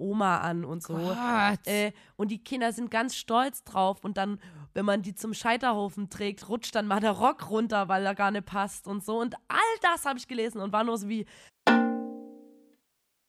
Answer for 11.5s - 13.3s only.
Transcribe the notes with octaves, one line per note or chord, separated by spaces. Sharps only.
A#3 C4 D4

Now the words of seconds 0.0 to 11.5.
Oma an und so. Äh, und die Kinder sind ganz stolz drauf und dann, wenn man die zum Scheiterhaufen trägt, rutscht dann mal der Rock runter, weil er gar nicht passt und so. Und all das habe ich gelesen und war nur so wie,